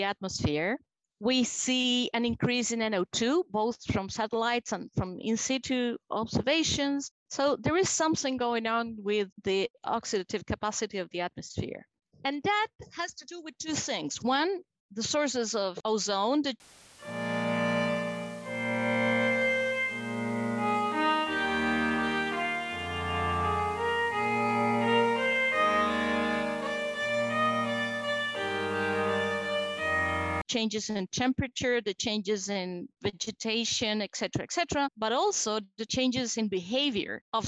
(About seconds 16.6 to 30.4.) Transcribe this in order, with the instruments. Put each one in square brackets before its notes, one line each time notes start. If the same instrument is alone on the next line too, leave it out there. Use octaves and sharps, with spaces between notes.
[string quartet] A#2 F3 G#3 D5
A#2 G3 C5
A#2 G#3
G#4
D#4
D#2 D#3 G3 G4
G4
F4
F2 D3 G#3
G#4
A#4
A#2 G3 G#4
A#4
C5
D#2 D#3 G#3 D#5
D5
D5
D5
A#2 G3 D5
D#5
D5
D5
G2 D#3 G#3 G4
G4
D5
D5
F2 D#3 G3 D#5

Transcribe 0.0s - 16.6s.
atmosphere, we see an increase in NO2, both from satellites and from in situ observations. So there is something going on with the oxidative capacity of the atmosphere. And that has to do with two things. One, the sources of ozone, the